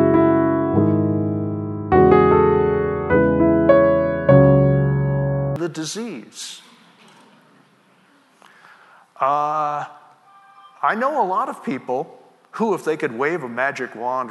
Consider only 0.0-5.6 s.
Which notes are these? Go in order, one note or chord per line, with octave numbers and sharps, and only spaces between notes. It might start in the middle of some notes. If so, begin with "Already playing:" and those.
Already playing: F#2 C#3 G#3 E4 F#4
E4
G#2 D#3 G#3
E2 C#3 G#3 F#4
G#4
A4
E2 C#3 E3 G#3 B4
E4
C#5
C#2 C#3 F#3 C#5